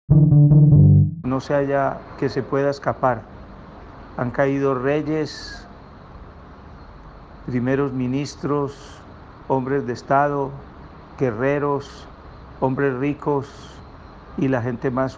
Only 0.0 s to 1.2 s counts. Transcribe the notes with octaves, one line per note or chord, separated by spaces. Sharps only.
D3 E3
D3
D3 E3
G2 D3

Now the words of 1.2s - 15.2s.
no se haya que se pueda escapar. Han caído reyes, primeros ministros, hombres de estado, guerreros, hombres ricos y la gente más